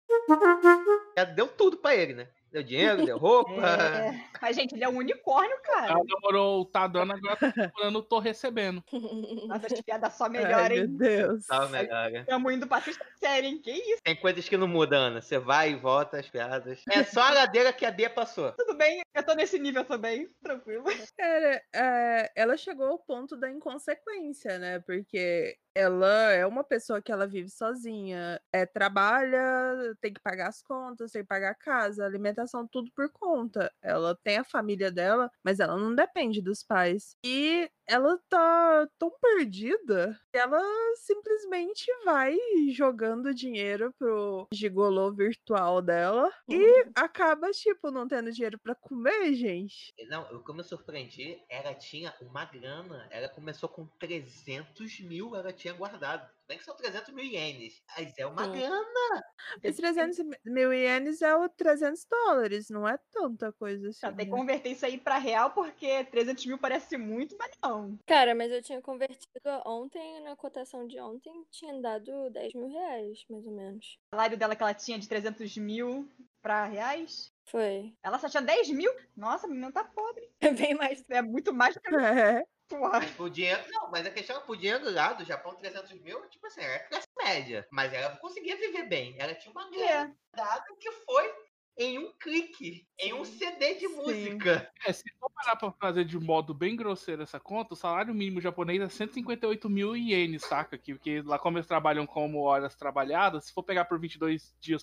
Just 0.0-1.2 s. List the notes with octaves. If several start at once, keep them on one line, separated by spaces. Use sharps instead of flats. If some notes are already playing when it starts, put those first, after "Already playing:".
A#4
D#4
G#4
F4
F4
G#4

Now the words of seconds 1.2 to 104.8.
ela deu tudo pra ele, né? Deu dinheiro, deu roupa. É. Mas, gente, ele é um unicórnio, cara. Ela demorou, tá dando, agora tá demorando, tô recebendo. Nossa, as piadas só melhoram, meu hein? Deus. Tá melhor, né? Estamos indo pra sexta série, hein? Que isso? Tem coisas que não mudam, Ana. Você vai e volta as piadas. É só a ladeira que a Bia passou. Tudo bem, eu tô nesse nível também. Tranquilo. Cara, é, ela chegou ao ponto da inconsequência, né? Porque ela é uma pessoa que ela vive sozinha, é, trabalha, tem que pagar as contas, tem que pagar a casa, alimentação, tudo por conta. Ela tem a família dela, mas ela não depende dos pais. E ela tá tão perdida que ela simplesmente vai jogando dinheiro pro gigolô virtual dela e acaba, tipo, não tendo dinheiro pra comer, gente. Não, o que eu me surpreendi, ela tinha uma grana. Ela começou com 300 mil, ela tinha guardado. Bem que são 300 mil ienes. Mas é uma Sim. grana. Os 300 mil ienes é o 300 dólares, não é tanta coisa assim. Já tem que né? converter isso aí pra real, porque 300 mil parece muito, mas não. Cara, mas eu tinha convertido ontem, na cotação de ontem, tinha dado 10 mil reais, mais ou menos. O salário dela que ela tinha de 300 mil pra reais. Foi. Ela só tinha 10 mil? Nossa, a menina tá pobre. É bem mais. É muito mais do que É, porra. O dinheiro. Não, mas a questão é que o dinheiro lá do Japão, 300 mil, tipo assim, era classe média. Mas ela conseguia viver bem. Ela tinha uma grana É. dada que foi em um clique, em um CD de música. É, se for parar pra fazer de modo bem grosseiro essa conta, o salário mínimo japonês é 158 mil ienes, saca? Que- Porque lá como eles trabalham como horas trabalhadas, se for pegar por 22 dias